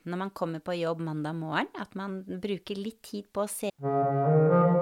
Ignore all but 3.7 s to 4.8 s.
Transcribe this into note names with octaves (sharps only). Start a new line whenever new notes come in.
C#3
C#3
D#3
F3
F3